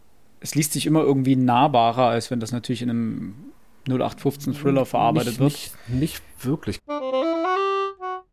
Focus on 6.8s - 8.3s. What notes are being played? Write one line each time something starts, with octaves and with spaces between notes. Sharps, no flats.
D4
C4
C4
E4
E4
F#4
G4
F#4